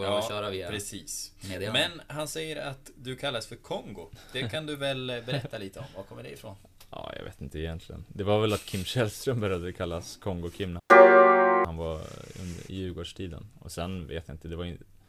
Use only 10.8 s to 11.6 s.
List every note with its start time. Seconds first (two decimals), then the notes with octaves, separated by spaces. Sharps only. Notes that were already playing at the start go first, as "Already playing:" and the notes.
10.90 F#3 A#3 F4 G4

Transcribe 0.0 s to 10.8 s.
Ja, köra via precis. meddelande. Men han säger att du kallas för Kongo. Det kan du väl eh, berätta lite om. Var kommer det ifrån? ja, jag vet inte egentligen Det var väl att Kim Källström började kallas Kongo-Kim när